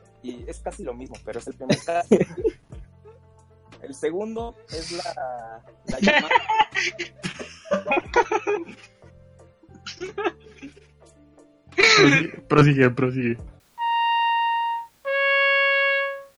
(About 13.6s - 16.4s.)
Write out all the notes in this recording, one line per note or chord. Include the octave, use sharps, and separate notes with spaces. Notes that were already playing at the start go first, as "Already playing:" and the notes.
A#5
C#5